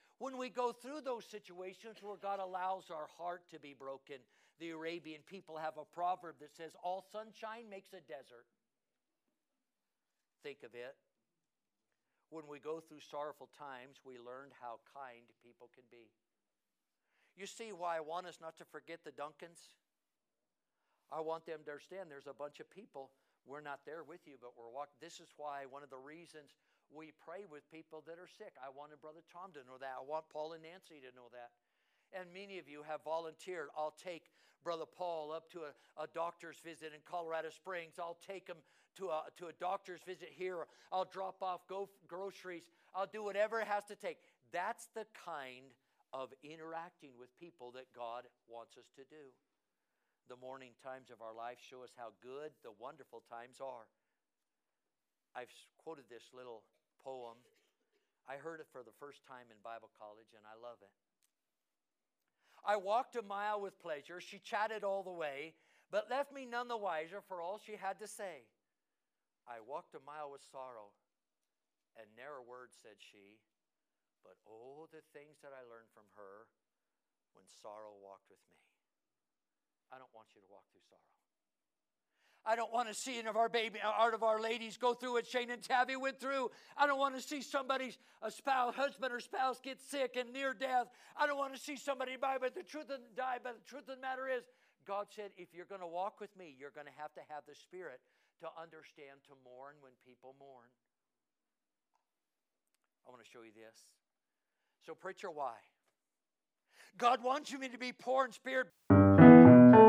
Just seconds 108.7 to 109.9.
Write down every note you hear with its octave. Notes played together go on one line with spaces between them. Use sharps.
G2
E3 B3
B2
A3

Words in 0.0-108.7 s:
when we go through those situations where God allows our heart to be broken. The Arabian people have a proverb that says, All sunshine makes a desert. Think of it. When we go through sorrowful times, we learn how kind people can be. You see why I want us not to forget the Duncans? I want them to understand there's a bunch of people we're not there with you, but we're walking. This is why one of the reasons we pray with people that are sick. I wanted Brother Tom to know that. I want Paul and Nancy to know that. And many of you have volunteered. I'll take Brother Paul up to a, a doctor's visit in Colorado Springs. I'll take him to a, to a doctor's visit here. I'll drop off go, groceries. I'll do whatever it has to take. That's the kind of interacting with people that God wants us to do the mourning times of our life show us how good the wonderful times are. I've quoted this little poem. I heard it for the first time in Bible college, and I love it. I walked a mile with pleasure. She chatted all the way, but left me none the wiser for all she had to say. I walked a mile with sorrow, and ne'er a word said she. But oh, the things that I learned from her when sorrow walked with me. I don't want you to walk through sorrow. I don't want to see any of our baby, art of our ladies go through what Shane and Tabby went through. I don't want to see somebody's a spouse, husband or spouse get sick and near death. I don't want to see somebody die, but the truth of, die. But the truth of the matter is, God said, if you're going to walk with me, you're going to have to have the Spirit to understand to mourn when people mourn. I want to show you this. So, preacher, why? God wants you to be poor in spirit.